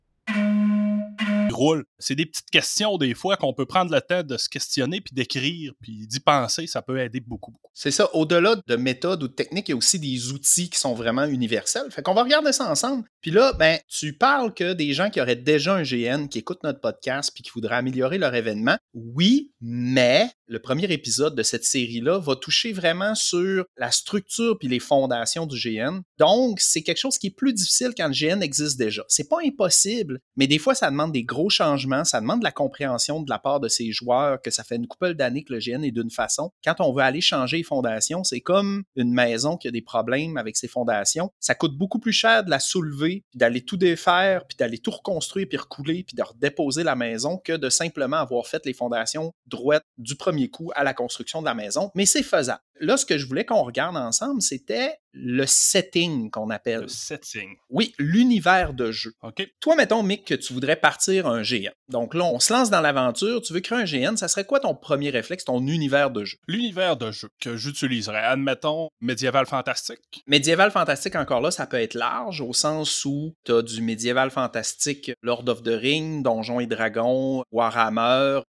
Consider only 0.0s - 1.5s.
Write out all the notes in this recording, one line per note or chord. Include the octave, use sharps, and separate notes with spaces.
A3
G#3
A3
G#3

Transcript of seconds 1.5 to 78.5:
roule. C'est des petites questions des fois qu'on peut prendre le temps de se questionner puis d'écrire puis d'y penser. Ça peut aider beaucoup, beaucoup. C'est ça. Au-delà de méthodes ou de techniques, il y a aussi des outils qui sont vraiment universels. Fait qu'on va regarder ça ensemble. Puis là, ben, tu parles que des gens qui auraient déjà un GN, qui écoutent notre podcast puis qui voudraient améliorer leur événement. Oui, mais le premier épisode de cette série-là va toucher vraiment sur la structure puis les fondations du GN. Donc, c'est quelque chose qui est plus difficile quand le GN existe déjà. C'est pas impossible, mais des fois, ça demande des gros changements, ça demande de la compréhension de la part de ces joueurs que ça fait une couple d'années que le GN est d'une façon. Quand on veut aller changer les fondations, c'est comme une maison qui a des problèmes avec ses fondations. Ça coûte beaucoup plus cher de la soulever, puis d'aller tout défaire, puis d'aller tout reconstruire, puis recouler, puis de redéposer la maison que de simplement avoir fait les fondations droites du premier coup à la construction de la maison. Mais c'est faisable. Là, ce que je voulais qu'on regarde ensemble, c'était le setting qu'on appelle. Le setting. Oui, l'univers de jeu. OK. Toi, mettons, Mick, que tu voudrais partir un GN. Donc là, on se lance dans l'aventure. Tu veux créer un GN. Ça serait quoi ton premier réflexe, ton univers de jeu? L'univers de jeu que j'utiliserais, admettons, médiéval fantastique. Médiéval fantastique, encore là, ça peut être large au sens où tu as du médiéval fantastique, Lord of the Ring, Donjons et Dragons, Warhammer.